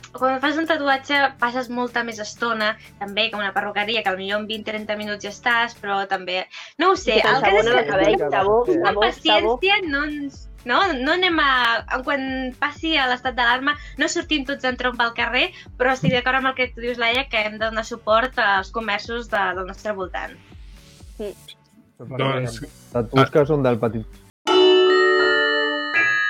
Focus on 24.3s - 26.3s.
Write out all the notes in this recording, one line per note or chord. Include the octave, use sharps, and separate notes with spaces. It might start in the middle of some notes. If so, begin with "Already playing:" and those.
D#4 F#4 A4 F#7
D4 D#6 A#6
F6 A6
G#6 B6 D7 E7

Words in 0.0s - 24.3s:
quan fas un tatuatge passes molta més estona, també que una perruqueria, que potser en 20-30 minuts ja estàs, però també... No ho sé, que el que t'ensabona és el cabell, que- sabó, Sí. sabó, sabó. paciència no ens... No, no anem a... Quan passi a l'estat d'alarma no sortim tots en trompa al carrer, però estic d'acord amb el que tu dius, Laia, que hem de donar suport als comerços de, del nostre voltant. Doncs Tatus que són del petit...